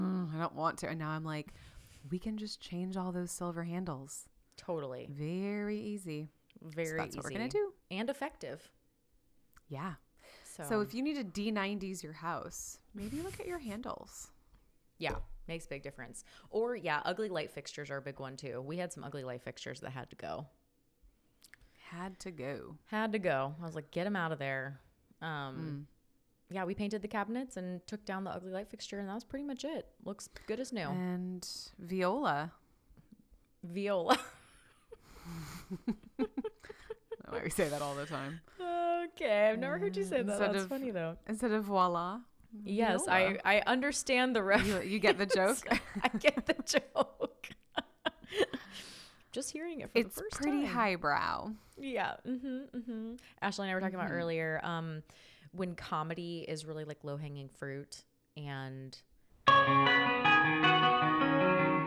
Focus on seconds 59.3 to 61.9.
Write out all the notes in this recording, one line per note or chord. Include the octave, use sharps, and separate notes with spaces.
C#3 C#5 C#6
C#3
B3 B4 B5
B3
D#3 G#4 G#5
D#3
B3 F#4 F#5
B3
D#3
C#4
F#3
D#3